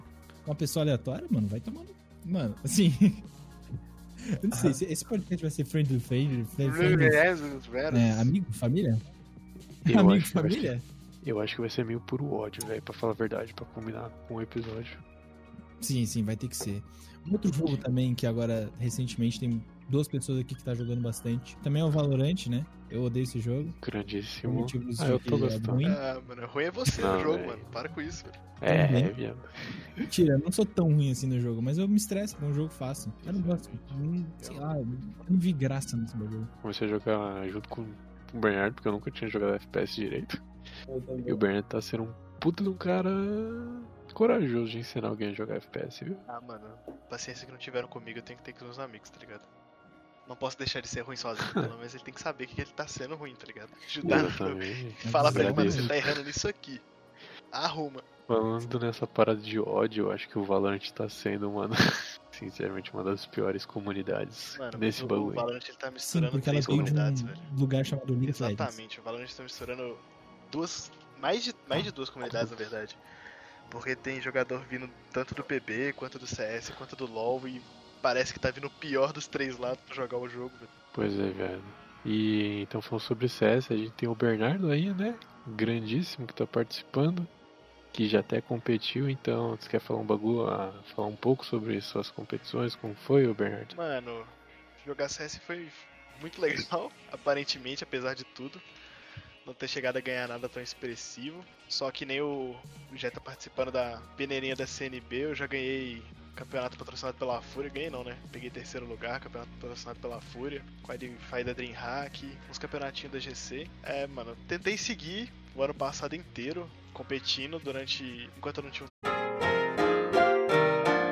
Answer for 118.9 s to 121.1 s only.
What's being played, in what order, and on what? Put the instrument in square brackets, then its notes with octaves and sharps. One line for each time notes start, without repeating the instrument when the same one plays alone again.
[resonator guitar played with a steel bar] A#2 G3 C4 [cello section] G#4
[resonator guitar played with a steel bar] C3 F3 G#3 C4 G4 [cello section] A#4
[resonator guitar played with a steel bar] G2 F3 A#3 D#4 [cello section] G#4
[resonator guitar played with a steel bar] A#3 F4 C5 F5 [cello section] G4
[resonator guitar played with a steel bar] C3 D#3 G3 [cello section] A#4
[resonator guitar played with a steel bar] G#2 F3 A#3 D4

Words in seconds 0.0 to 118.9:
com uma pessoa aleatória, mano, vai tomando. Mano, assim. Eu não sei, se esse podcast vai ser friendly, friendly, friendly, é, amigo, família? Eu amigo, família? Eu acho que vai ser meio puro ódio, velho, pra falar a verdade, pra combinar com o episódio. Sim, sim, vai ter que ser. Outro jogo também que agora, recentemente, tem duas pessoas aqui que tá jogando bastante. Também é o Valorant, né? Eu odeio esse jogo. Por Grandíssimo. motivos Ah, eu tô é gostando. ruim. Ah, mano, ruim é você Não, no jogo, véi. mano. Para com isso, velho. É, Uhum. é, viado. Mentira, eu não sou tão ruim assim no jogo, mas eu me estresso com um jogo fácil. Eu não gosto. Não, sei lá, eu não vi graça nesse bagulho. Comecei a jogar junto com o Bernardo, porque eu nunca tinha jogado FPS direito. E o Bernardo tá sendo um puta de um cara corajoso de ensinar alguém a jogar FPS, viu? Ah, mano, paciência que não tiveram comigo, eu tenho que ter com os meus amigos, tá ligado? Não posso deixar de ser ruim sozinho, pelo menos ele tem que saber que ele tá sendo ruim, tá ligado? Ajudar no também. Fala pra ele, mano, você tá errando nisso aqui. Arruma. Falando nessa parada de ódio, eu acho que o Valorant tá sendo, mano, sinceramente, uma das piores comunidades Mano, nesse o, o bagulho. Valorant ele tá Sim, misturando porque ela três comunidades, velho. um lugar chamado League. Exatamente, o Valorant tá misturando duas. Mais de, mais de duas comunidades, na verdade. Porque tem jogador vindo tanto do PB, quanto do CS, quanto do LoL, e parece que tá vindo o pior dos três lados pra jogar o jogo, velho. Pois é, velho. E então falando sobre CS, a gente tem o Bernardo aí, né? Grandíssimo que tá participando. Que já até competiu, então você quer falar um bagulho, ah, falar um pouco sobre suas competições, como foi, ô Bernardo? Mano, jogar CS foi muito legal, aparentemente, apesar de tudo. Não ter chegado a ganhar nada tão expressivo. Só que nem o o tá participando da peneirinha da CNB, eu já ganhei campeonato patrocinado pela Fúria. Ganhei não, né? Peguei terceiro lugar, campeonato patrocinado pela Fúria. Qualify da Dreamhack, uns campeonatinhos da GC. É, mano, tentei seguir o ano passado inteiro competindo durante enquanto eu não tinha um